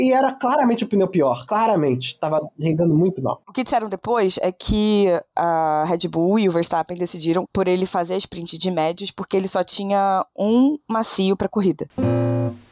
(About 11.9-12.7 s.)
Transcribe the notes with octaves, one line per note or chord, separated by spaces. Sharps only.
A#2 C4